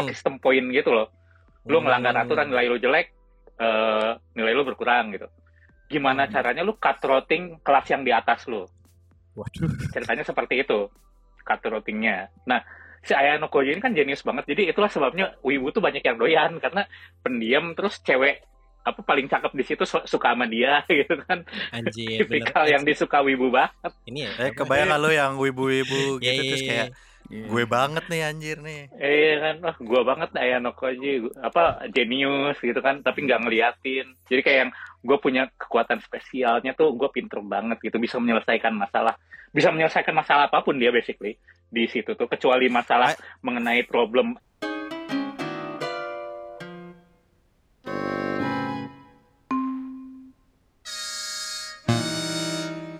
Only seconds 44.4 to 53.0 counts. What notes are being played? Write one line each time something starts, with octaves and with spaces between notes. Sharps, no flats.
D#4 G#4 C#5
E4
G#3 C4 C#4
A2 D#3 B3 D4 E4 F#4
F4 B4 D5 E5 F5
F3
G1 C4 C#5
F#2 A2 C#3 B4 G#5
C4
A#3 C#5 D#5
A#2 E3 G3 D#4 A#4 C#5 F#5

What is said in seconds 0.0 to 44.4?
pakai sistem poin gitu loh. Lu Hmm. melanggar aturan nilai lu jelek, eh, nilai lu berkurang gitu. Gimana Hmm. caranya lu cutthroating kelas yang di atas lu? Waduh. ceritanya seperti itu cutthroatingnya. Nah, si Ayano Koji ini kan jenius banget. Jadi itulah sebabnya wibu tuh banyak yang doyan karena pendiam terus cewek apa paling cakep di situ su- suka sama dia gitu kan Anjir, bener. tipikal yang disuka wibu banget Ini ya. Eh kebayang lo yang wibu-wibu Iya, gitu iya, terus iya. kayak Iya. gue banget nih anjir nih. eh kan wah gua banget Ayano Koji Gua- apa jenius gitu kan tapi nggak ngeliatin jadi kayak yang gue punya kekuatan spesialnya tuh gue pinter banget gitu bisa menyelesaikan masalah bisa menyelesaikan masalah apa pun dia basically di situ tuh kecuali masalah I- mengenai problem